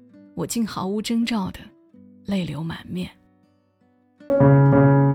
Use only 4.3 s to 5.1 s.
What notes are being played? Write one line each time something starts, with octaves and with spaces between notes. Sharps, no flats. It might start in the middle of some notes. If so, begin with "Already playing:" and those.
Already playing: C#4
C#3
C#3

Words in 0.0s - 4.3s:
我竟毫无征兆的泪流满面。